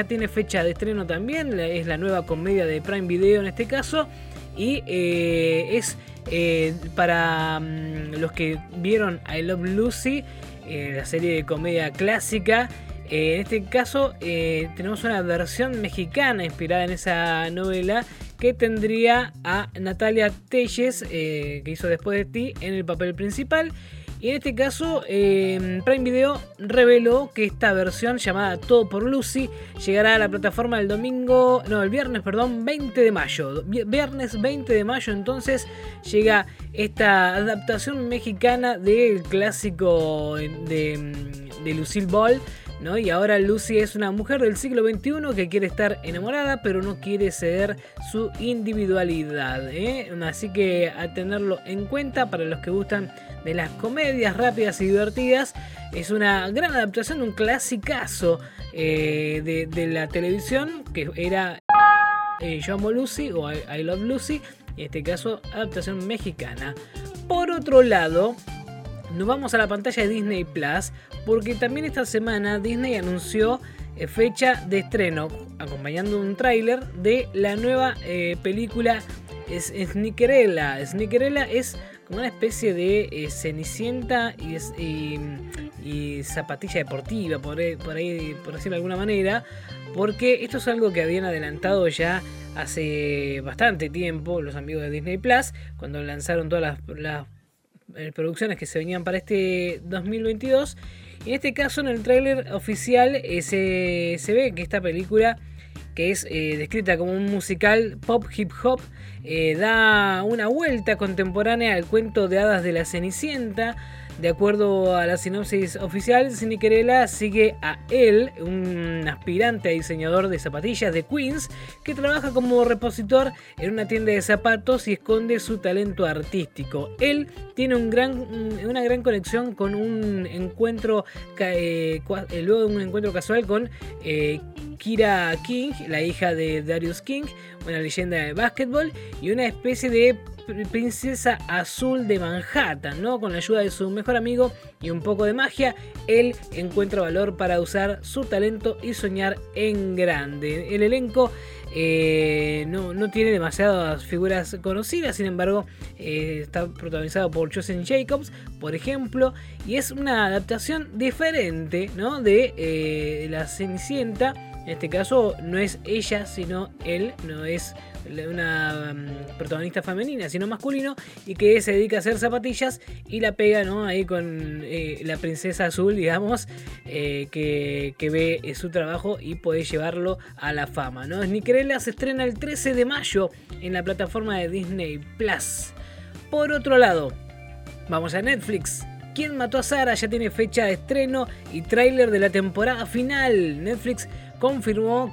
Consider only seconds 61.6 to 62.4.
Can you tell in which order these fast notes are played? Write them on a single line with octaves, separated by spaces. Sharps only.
G#5 D#6 G#6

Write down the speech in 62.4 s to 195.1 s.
eh, Yo amo Lucy o I Love Lucy. En este caso, adaptación mexicana. Por otro lado, nos vamos a la pantalla de Disney Plus porque también esta semana Disney anunció eh, fecha de estreno, acompañando un tráiler de la nueva eh, película Snickerella. Snickerella es como una especie de eh, cenicienta y, zapatilla deportiva, por, por ahí, por decirlo de alguna manera, porque esto es algo que habían adelantado ya hace bastante tiempo los amigos de Disney Plus, cuando lanzaron todas las eh, producciones que se venían para este 2022. Y en este caso, en el tráiler oficial, eh, se, ve que esta película, que es eh, descrita como un musical pop hip hop, da una vuelta contemporánea al cuento de hadas de la Cenicienta de acuerdo a la sinopsis oficial, Siniquerela sigue a él, un aspirante a diseñador de zapatillas de Queens, que trabaja como repositor en una tienda de zapatos y esconde su talento artístico. Él tiene una gran conexión con un encuentro, eh, eh, luego de un encuentro casual con eh, Kira King, la hija de Darius King, una leyenda de básquetbol, y una especie de princesa azul de Manhattan, ¿no? Con la ayuda de su mejor amigo y un poco de magia, él encuentra valor para usar su talento y soñar en grande. El elenco eh, no, tiene demasiadas figuras conocidas, sin embargo, eh, está protagonizado por Joseph Jacobs, por ejemplo, y es una adaptación diferente ¿no? de eh, La Cenicienta. En este caso no es ella, sino él, no es una mm, protagonista femenina, sino masculino, y que se dedica a hacer zapatillas y la pega ¿no? ahí con eh, la princesa azul, digamos, eh, que, ve eh, su trabajo y puede llevarlo a la fama. ¿no? Snickerella se estrena el 13 de mayo en la plataforma de Disney Plus. Por otro lado, vamos a Netflix. ¿Quién mató a Sara? Ya tiene fecha de estreno y tráiler de la temporada final. Netflix confirmó